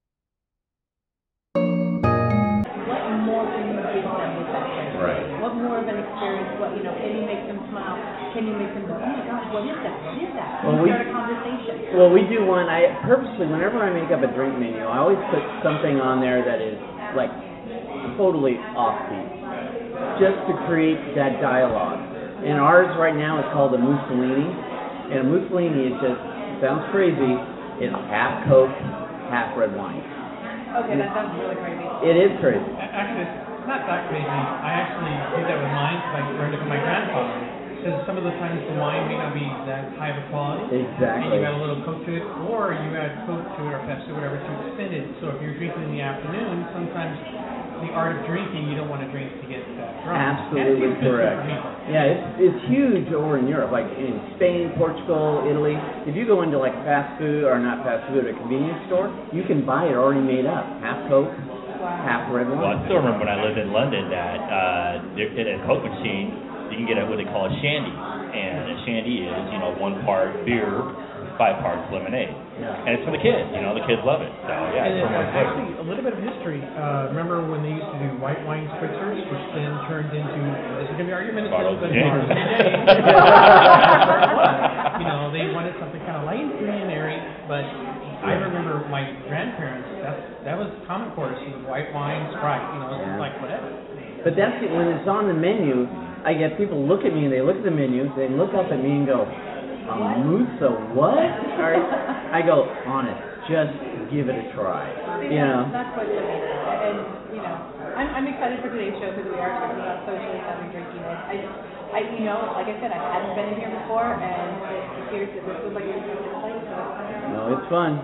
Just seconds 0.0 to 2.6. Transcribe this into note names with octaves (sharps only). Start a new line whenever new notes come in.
F3 A#3 D4 C#5
F#2 A#2 G#4 D#5
G#3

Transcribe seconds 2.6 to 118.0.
What more can you give them with that drink? Right. What more of an experience, what, you know, can you make them smile? Can you make them go, oh my gosh, what is that? What is that? Well, we- start a conversation. Well, we do one. I purposely, whenever I make up a drink menu, I always put something on there that is like totally offbeat, just to create that dialogue. And ours right now is called a Mussolini, and a Mussolini is just sounds crazy. It's half Coke, half red wine. Okay, that sounds really crazy. It is crazy. Actually, it's not that crazy. I actually did that with mine because I learned it from my grandfather. Because some of the times the wine may not be that high of a quality. Exactly. And you add a little Coke to it, or you add Coke to it or Pepsi, whatever, to extend it. So if you're drinking in the afternoon, sometimes the art of drinking, you don't want to drink to get that drunk. Absolutely it's correct. Yeah, it's it's huge over in Europe, like in Spain, Portugal, Italy. If you go into like fast food or not fast food, at a convenience store, you can buy it already made up, half Coke, half red Well, I still remember when I lived in London that uh, there, at a Coke machine, you can get a, what they call a shandy, and a shandy is you know one part beer, five parts lemonade, Yeah. and it's for the kids. You know the kids love it. So yeah, And it's then from my actually, a little bit of history. Uh, remember when they used to do white wine spritzers, which then turned into this is gonna be argumentative, Bartles but of Bartles and Jaymes. That's what it was. You know, they wanted something kind of light and free and airy, but I remember my grandparents. That's that was common course. was white wine, Sprite. You know, it's Yeah. like whatever. But that's it, when it's on the menu, I get people look at me and they look at the menu, they look up at me and go, a musso what? Or, I go, honest, just give it a try. See, You know? that's, that's what's amazing. And, you know, I'm, I'm excited for today's show because we are talking about socially savvy drinking. I, I, I, you know, like I said, I hadn't been in here before, and it appears that this was like a really place. So. No, it's fun.